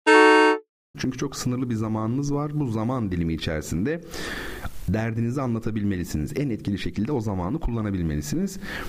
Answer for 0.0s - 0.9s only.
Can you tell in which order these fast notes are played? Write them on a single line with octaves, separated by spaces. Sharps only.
A4 D#4 F#4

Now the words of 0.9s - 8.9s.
Çünkü çok sınırlı bir zamanınız var. Bu zaman dilimi içerisinde derdinizi anlatabilmelisiniz. En etkili şekilde o zamanı kullanabilmelisiniz.